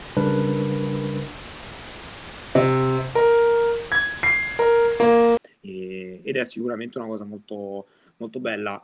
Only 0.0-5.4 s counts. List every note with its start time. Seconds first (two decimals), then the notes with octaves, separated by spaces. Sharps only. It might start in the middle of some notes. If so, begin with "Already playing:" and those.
0.17 C#3 G3 D4 A#4 B4
2.55 C3
3.15 A#4
3.92 G#6
4.23 C7
4.59 A#4
5.00 A#3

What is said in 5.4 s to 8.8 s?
e, ed è sicuramente una cosa molto, molto bella.